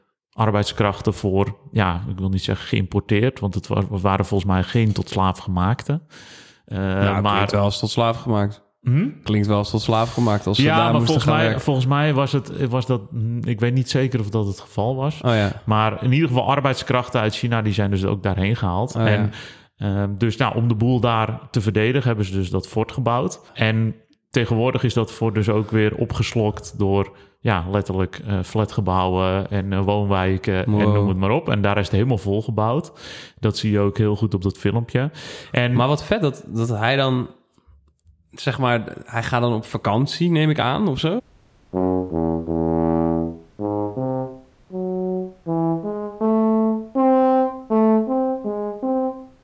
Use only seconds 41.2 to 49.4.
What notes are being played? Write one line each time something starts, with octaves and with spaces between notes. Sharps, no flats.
F#2
E2
E2
G#2
C3
F#3
E3
G#3
A3
C4
A3
C4
G#3
C4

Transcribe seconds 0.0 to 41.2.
arbeidskrachten voor, ja, ik wil niet zeggen geïmporteerd, want het wa- waren volgens mij geen tot slaaf gemaakte. Eh, Nou, maar klinkt wel als tot slaaf gemaakt. Hm? Klinkt wel als tot slaaf gemaakt als ze ja, daar maar volgens gaan mij, werken. volgens mij was het, was dat, ik weet niet zeker of dat het geval was. Oh ja. Maar in ieder geval arbeidskrachten uit China, die zijn dus ook daarheen gehaald. Oh, ja. Ehm, dus nou, om de boel daar te verdedigen, hebben ze dus dat fort gebouwd. En tegenwoordig is dat fort dus ook weer opgeslokt door ja, letterlijk eh, flatgebouwen en eh, woonwijken en noem het maar op. En daar is het helemaal volgebouwd. Dat zie je ook heel goed op dat filmpje. En Maar wat vet dat, dat hij dan... Zeg maar, hij gaat dan op vakantie, neem ik aan, of zo?